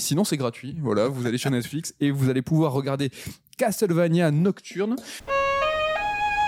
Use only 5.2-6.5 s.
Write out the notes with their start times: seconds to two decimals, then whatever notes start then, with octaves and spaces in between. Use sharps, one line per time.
5.29 C#5
5.62 D#5
5.95 G#5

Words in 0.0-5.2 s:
Sinon, c'est gratuit. Voilà, vous allez sur Netflix et vous allez pouvoir regarder Castlevania Nocturne.